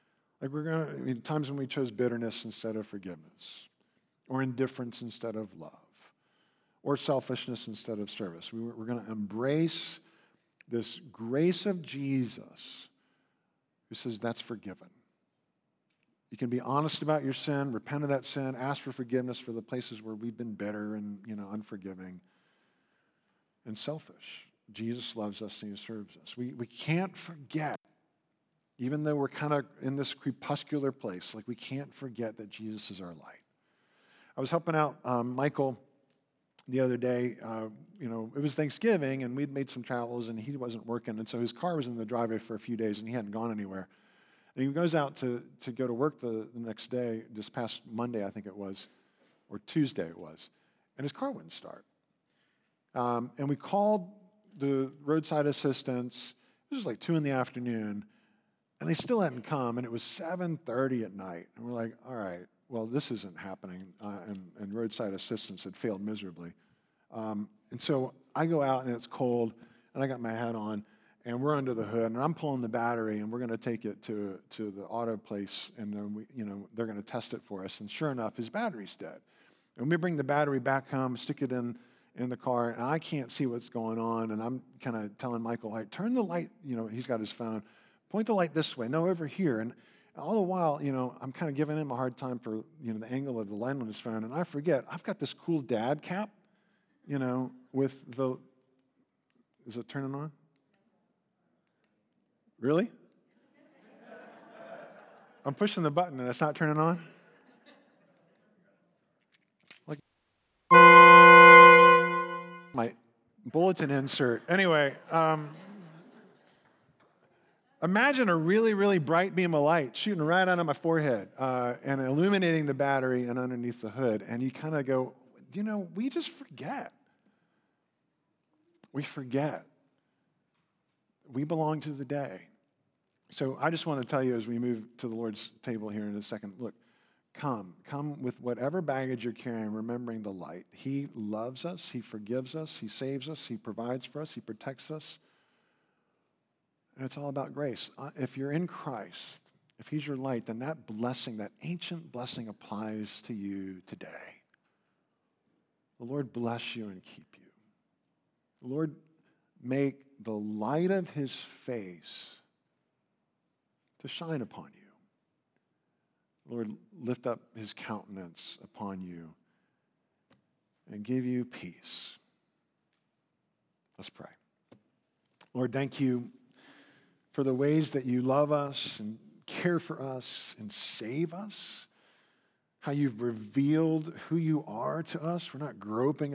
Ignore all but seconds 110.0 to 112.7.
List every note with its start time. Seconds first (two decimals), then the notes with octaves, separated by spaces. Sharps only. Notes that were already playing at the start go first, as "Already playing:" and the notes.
110.72 F3 B4 C6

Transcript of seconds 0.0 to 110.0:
Like we're going to, times when we chose bitterness instead of forgiveness, or indifference instead of love, or selfishness instead of service. We, we're going to embrace this grace of Jesus who says that's forgiven. You can be honest about your sin, repent of that sin, ask for forgiveness for the places where we've been bitter and you know unforgiving and selfish. Jesus loves us and he serves us. We, we can't forget, even though we're kind of in this crepuscular place, like we can't forget that Jesus is our light. I was helping out um, Michael the other day. Uh, you know, it was Thanksgiving and we'd made some travels and he wasn't working. And so his car was in the driveway for a few days and he hadn't gone anywhere. And he goes out to, to go to work the, the next day, this past Monday, I think it was, or Tuesday it was. And his car wouldn't start. Um, and we called the roadside assistance. It was like 2 in the afternoon, and they still hadn't come, and it was 7.30 at night. And we're like, all right, well, this isn't happening. Uh, and, and, roadside assistance had failed miserably. Um, and so I go out, and it's cold, and I got my hat on, and we're under the hood, and I'm pulling the battery, and we're going to take it to, to the auto place, and then we, you know, they're going to test it for us. And sure enough, his battery's dead. And we bring the battery back home, stick it in in the car and I can't see what's going on. And I'm kind of telling Michael, hey, turn the light, you know, he's got his phone, point the light this way, no, over here. And all the while, you know, I'm kind of giving him a hard time for, you know, the angle of the light on his phone. And I forget, I've got this cool dad cap, you know, with the, is it turning on? Really? I'm pushing the button and it's not turning on? Like